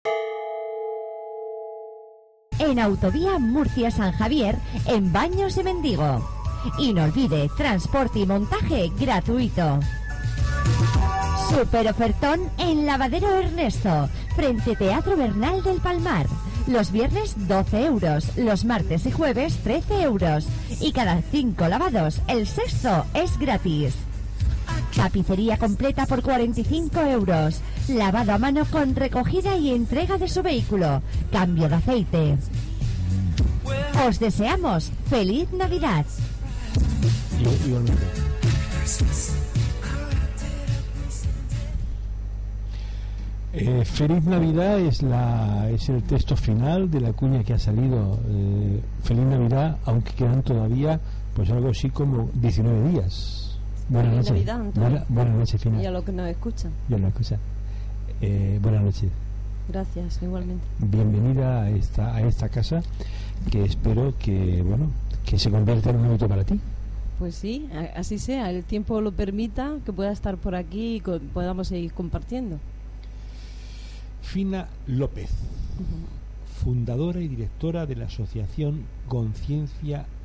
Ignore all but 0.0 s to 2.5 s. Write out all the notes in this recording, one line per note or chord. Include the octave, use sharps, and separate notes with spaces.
A4 A#4 E5 F5 G#5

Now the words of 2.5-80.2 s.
en Autovía Murcia-San Javier, en Baños de Mendigo. Y no olvide, transporte y montaje gratuito. Super ofertón en Lavadero Ernesto, frente Teatro Bernal del Palmar. Los viernes 12 euros, los martes y jueves 13 euros. Y cada 5 lavados, el sexto es gratis. Tapicería completa por 45 euros. Lavado a mano con recogida y entrega de su vehículo. Cambio de aceite. Os deseamos feliz Navidad. Eh, Feliz Navidad es la es el texto final de la cuña que ha salido. Eh, Feliz Navidad, aunque quedan todavía pues algo así como 19 días. Buenas noches. Navidad, buenas noches, Fina. Y a los que nos escuchan. Ya lo escucha. Eh, buenas noches. Gracias, igualmente. Bienvenida a esta a esta casa que espero que bueno que se convierta en un hábito para ti. Pues sí, así sea, el tiempo lo permita, que pueda estar por aquí y podamos seguir compartiendo. Fina López, fundadora y directora de la asociación Conciencia